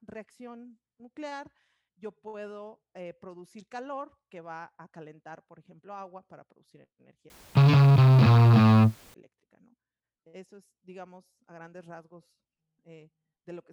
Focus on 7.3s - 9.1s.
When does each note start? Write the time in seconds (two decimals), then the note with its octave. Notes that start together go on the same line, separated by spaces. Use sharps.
7.57 C#3
7.65 D3
7.73 C#3
7.98 C3
8.19 A2
8.26 A#2
8.53 A2